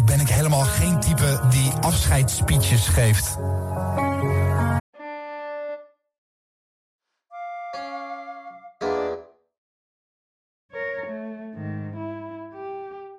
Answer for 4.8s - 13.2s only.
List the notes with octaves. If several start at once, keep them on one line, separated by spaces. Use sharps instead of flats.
D4
F5 D6
C#4
E2 A#2 B3 D4 D#5
A#4 C#5
A3
G#2 D#3
E4
G4